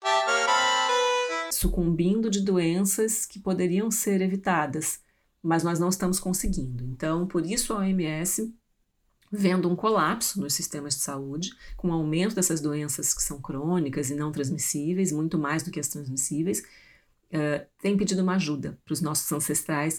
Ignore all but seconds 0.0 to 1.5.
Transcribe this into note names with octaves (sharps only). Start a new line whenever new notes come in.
G4 E5 A5
A#3 C#5 F6
C4 A5 B5
B4
E4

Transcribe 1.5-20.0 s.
sucumbindo de doenças que poderiam ser evitadas, mas nós não estamos conseguindo. Então, por isso a OMS, vendo um colapso nos sistemas de saúde, com o aumento dessas doenças que são crônicas e não transmissíveis, muito mais do que as transmissíveis, uh, tem pedido uma ajuda para os nossos ancestrais